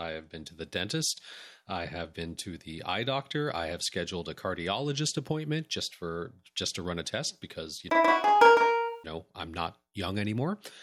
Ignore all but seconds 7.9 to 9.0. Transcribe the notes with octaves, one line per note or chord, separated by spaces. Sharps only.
E4
E4
F#4
G#4
A#4
A#4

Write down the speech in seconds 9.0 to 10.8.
know I'm not young anymore.